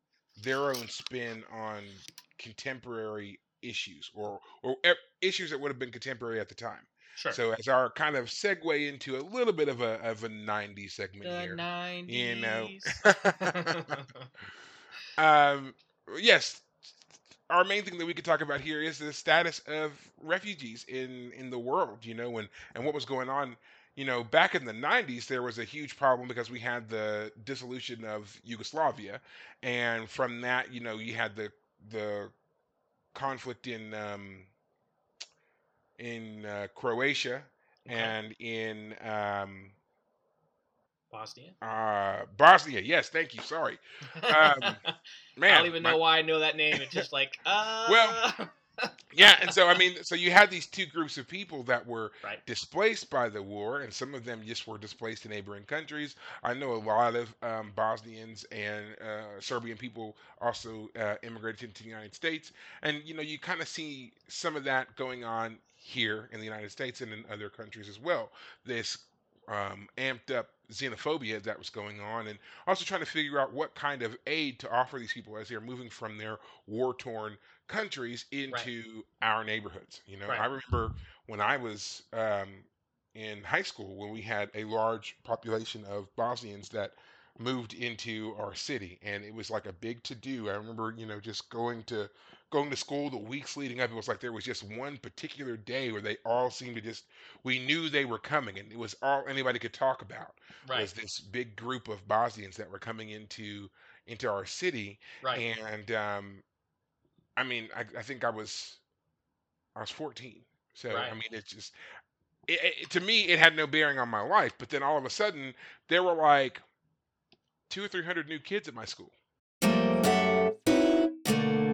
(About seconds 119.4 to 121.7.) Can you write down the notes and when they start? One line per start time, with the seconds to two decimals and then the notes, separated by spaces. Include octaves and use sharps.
119.62 F#2 F3 G3 A3 A#3 C5
120.03 F#2 G4 A4 E5 F#5
120.66 C4 D#4 E4 F#4 B4 C#5
121.25 B2 D3 A3 A#3